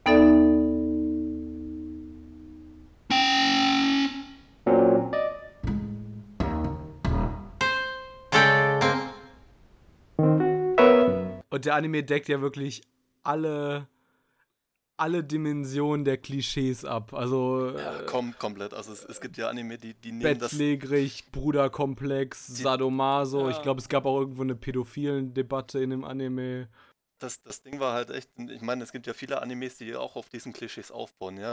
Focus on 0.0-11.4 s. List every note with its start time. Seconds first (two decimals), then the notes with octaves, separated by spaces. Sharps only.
0.06 D#2 B3 D#4 A4 D5 E5
3.10 C#4 G5
4.66 A#2 F#3 C4 C#4
5.13 D5 D#5
5.63 A2 G#3
6.40 D#2
6.64 D#3
7.05 D#1
7.61 C5
8.32 C#3 G#3 C#4 A4 D5 G5
8.81 A#3 C4
10.19 D#3 C4
10.40 F#4
10.78 B3 A#4 B4 C#5 E5
11.08 F#2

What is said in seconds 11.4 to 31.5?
Und der Anime deckt ja wirklich alle alle Dimensionen der Klischees ab. Also ja, kom komplett. Also es, es, gibt ja Anime, die, die nehmen Bettlägerig, das Bruderkomplex, Sadomaso. Ja. Ich glaube, es gab auch irgendwo eine pädophilen Debatte in dem Anime das, das Ding war halt echt, ich meine, es gibt ja viele Animes, die auch auf diesen Klischees aufbauen, ja.